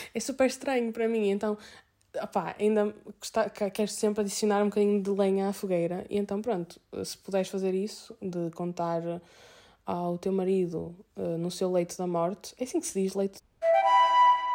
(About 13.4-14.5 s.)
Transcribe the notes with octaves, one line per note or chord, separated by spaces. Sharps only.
E5
G5
B5